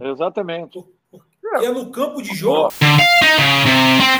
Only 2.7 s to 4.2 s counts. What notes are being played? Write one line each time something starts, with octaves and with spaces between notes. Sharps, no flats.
D3
F5
D#4
C#3
C3
C4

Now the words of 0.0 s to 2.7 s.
Exatamente. Porque é no campo de jogo